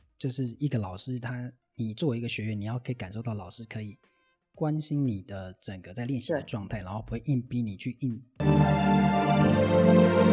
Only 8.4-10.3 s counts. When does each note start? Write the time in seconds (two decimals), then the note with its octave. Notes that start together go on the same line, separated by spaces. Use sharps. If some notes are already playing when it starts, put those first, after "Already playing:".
Already playing: D#2 D3 G3 A5
8.54 F5
9.10 D5
9.37 G2 F3 A3 C5
9.94 A#4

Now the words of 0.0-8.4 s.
就是一个老师，他你作为一个学员，你要可以感受到老师可以关心你的整个在练习的状态，然后不会硬逼你去硬。